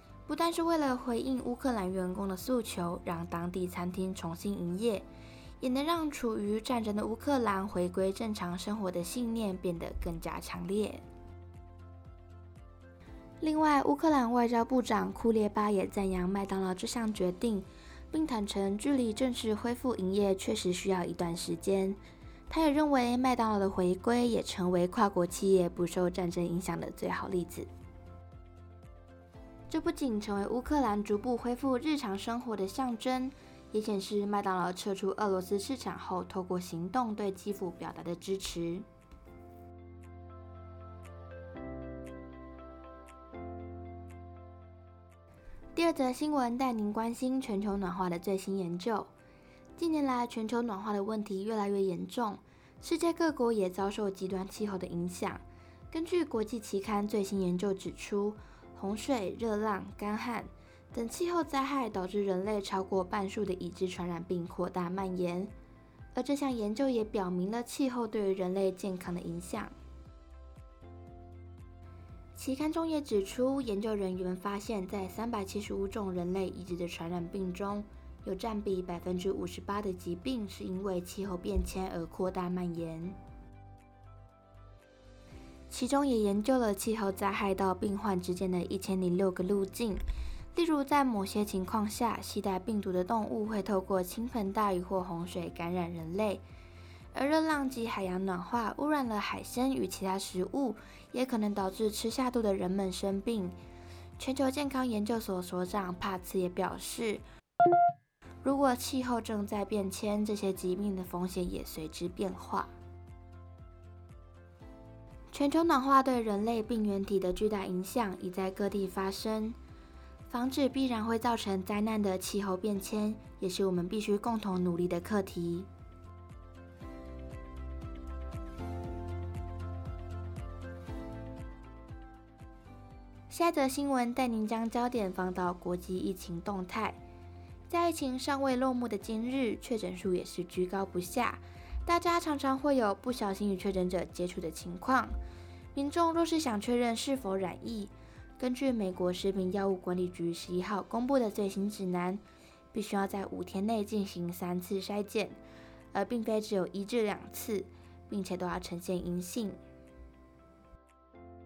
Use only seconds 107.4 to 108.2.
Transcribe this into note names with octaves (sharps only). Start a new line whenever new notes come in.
F5
F4
F5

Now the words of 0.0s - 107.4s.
不但是为了回应乌克兰员工的诉求，让当地餐厅重新营业，也能让处于战争的乌克兰回归正常生活的信念变得更加强烈。另外，乌克兰外交部长库列巴也赞扬麦当劳这项决定，并坦诚距离正式恢复营业确实需要一段时间。他也认为，麦当劳的回归也成为跨国企业不受战争影响的最好例子。这不仅成为乌克兰逐步恢复日常生活的象征，也显示麦当劳撤出俄罗斯市场后，透过行动对基辅表达的支持。第二则新闻带您关心全球暖化的最新研究。近年来，全球暖化的问题越来越严重，世界各国也遭受极端气候的影响。根据国际期刊最新研究指出，洪水、热浪、干旱等气候灾害导致人类超过半数的已知传染病扩大蔓延。而这项研究也表明了气候对于人类健康的影响。期刊中也指出，研究人员发现，在三百七十五种人类已知的传染病中，有占比百分之五十八的疾病是因为气候变迁而扩大蔓延。其中也研究了气候灾害到病患之间的一千零六个路径，例如在某些情况下，携带病毒的动物会透过倾盆大雨或洪水感染人类。而热浪及海洋暖化污染了海参与其他食物，也可能导致吃下肚的人们生病。全球健康研究所所长帕茨也表示，